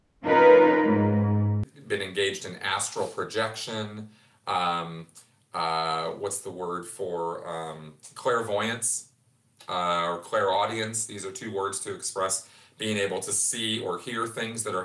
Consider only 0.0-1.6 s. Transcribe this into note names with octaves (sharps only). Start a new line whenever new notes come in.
C#4 D#4 F4 A#4 B4
G#2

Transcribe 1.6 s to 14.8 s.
been engaged in astral projection. Um, uh, what's the word for um, clairvoyance uh, or clairaudience? These are two words to express being able to see or hear things that are